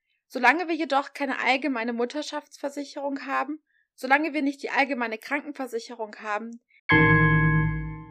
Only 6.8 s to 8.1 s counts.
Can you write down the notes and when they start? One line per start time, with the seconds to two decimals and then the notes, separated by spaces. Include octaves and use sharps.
6.89 A1 D#3 A5 C6 G#6 C#7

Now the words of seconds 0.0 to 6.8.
Solange wir jedoch keine allgemeine Mutterschaftsversicherung haben, solange wir nicht die allgemeine Krankenversicherung haben,